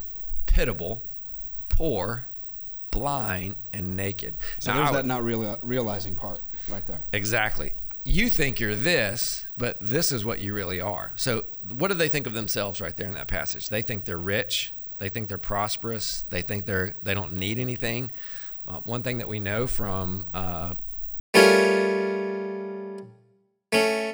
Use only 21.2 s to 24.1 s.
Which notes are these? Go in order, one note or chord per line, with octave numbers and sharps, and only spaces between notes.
G3 A3 C#4 F4 A#4 C#5
A3 C#4